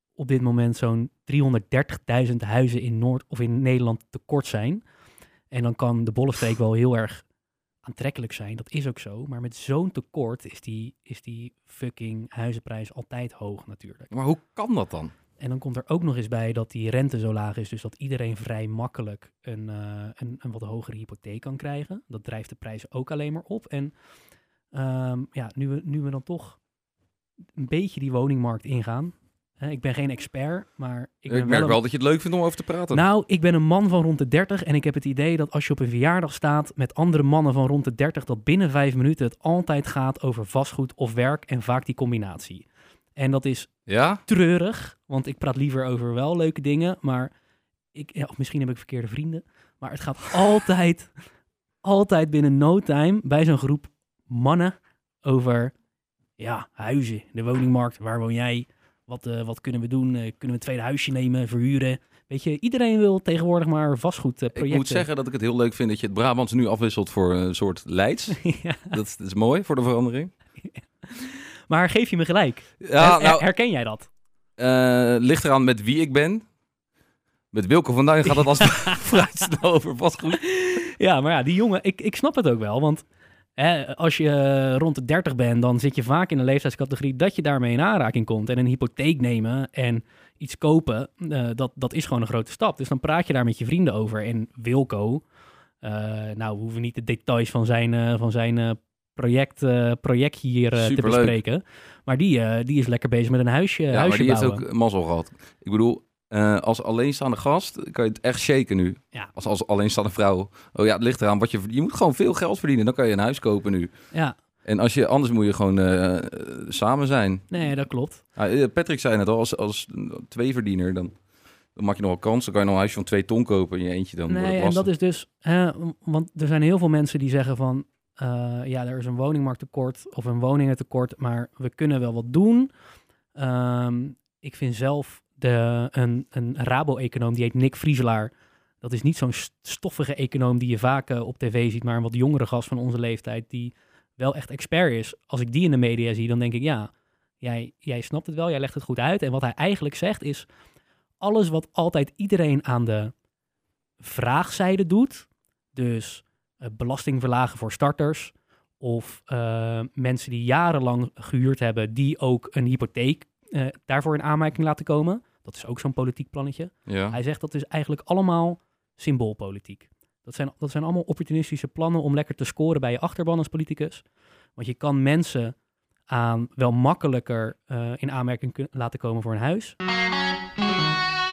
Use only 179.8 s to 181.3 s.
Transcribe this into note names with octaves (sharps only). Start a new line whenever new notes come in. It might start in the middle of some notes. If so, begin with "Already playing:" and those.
Already playing: F#3
A#3
C#4
G#3 F#4
F#3
D#3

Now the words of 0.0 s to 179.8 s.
op dit moment zo'n 330.000 huizen in Noord of in Nederland tekort zijn. En dan kan de Bollenstreek wel heel erg aantrekkelijk zijn. Dat is ook zo. Maar met zo'n tekort is die, is die fucking huizenprijs altijd hoog natuurlijk. Maar hoe kan dat dan? En dan komt er ook nog eens bij dat die rente zo laag is, dus dat iedereen vrij makkelijk een, eh, een, een wat hogere hypotheek kan krijgen. Dat drijft de prijzen ook alleen maar op. En ehm, ja, nu we, nu we dan toch een beetje die woningmarkt ingaan. Hè, ik ben geen expert, maar ik, Ik, merk een- wel dat je het leuk vindt om over te praten. nou, ik ben een man van rond de 30 en ik heb het idee dat als je op een verjaardag staat met andere mannen van rond de 30, dat binnen vijf minuten het altijd gaat over vastgoed of werk en vaak die combinatie. En dat is ja? treurig, want ik praat liever over wel leuke dingen, maar ik, ja, of misschien heb ik verkeerde vrienden, maar het gaat altijd, altijd binnen no time bij zo'n groep mannen over, ja, huizen, de woningmarkt, waar woon jij, wat, eh, wat kunnen we doen, Eh, kunnen we een tweede huisje nemen, verhuren. Weet je, iedereen wil tegenwoordig maar vastgoedprojecten. Ik moet zeggen dat ik het heel leuk vind dat je het Brabants nu afwisselt voor een soort Leids. ja, dat, dat is mooi voor de verandering. maar geef je me gelijk? Ja, Her- nou, herken jij dat? eh, ligt eraan met wie ik ben. Met Wilco van Duin gaat het als snel over vastgoed. Ja, maar ja, die jongen, ik, ik snap het ook wel. Want hè, als je rond de 30 bent, dan zit je vaak in een leeftijdscategorie dat je daarmee in aanraking komt. En een hypotheek nemen en iets kopen, eh, dat, dat is gewoon een grote stap. Dus dan praat je daar met je vrienden over. En Wilco, eh, nou, we hoeven niet de details van zijn, van zijn project, eh, project hier eh, te bespreken. Maar die, eh, die is lekker bezig met een huisje, Ja, maar die heeft bouwen. ook mazzel gehad. Ik bedoel, als alleenstaande gast kan je het echt shaken nu. Ja. Als, als alleenstaande vrouw. Oh ja, het ligt eraan. Wat je, je moet gewoon veel geld verdienen. Dan kan je een huis kopen nu. Ja, En als je, anders moet je gewoon samen zijn. nee, dat klopt. Patrick zei het al, als, als tweeverdiener, dan, dan maak je nog wel kans. Dan kan je nog een huisje van twee ton kopen in je eentje. Dan Nee, en dat is dus, hè, want er zijn heel veel mensen die zeggen van, eh, ja, er is een woningmarkttekort of een woningentekort, maar we kunnen wel wat doen. Ehm, ik vind zelf de, een, een Rabo-econoom, die heet Nick Vrieselaar. Dat is niet zo'n st- stoffige econoom die je vaak eh, op tv ziet, maar een wat jongere gast van onze leeftijd, die wel echt expert is. Als ik die in de media zie, dan denk ik, ja, jij, jij snapt het wel, jij legt het goed uit. En wat hij eigenlijk zegt is, alles wat altijd iedereen aan de vraagzijde doet, dus belasting verlagen voor starters, of eh, mensen die jarenlang gehuurd hebben, die ook een hypotheek eh, daarvoor in aanmerking laten komen. Dat is ook zo'n politiek plannetje. Ja. Hij zegt dat is eigenlijk allemaal symboolpolitiek. Dat zijn, dat zijn allemaal opportunistische plannen om lekker te scoren bij je achterban als politicus. Want je kan mensen aan wel makkelijker eh, in aanmerking laten komen voor een huis.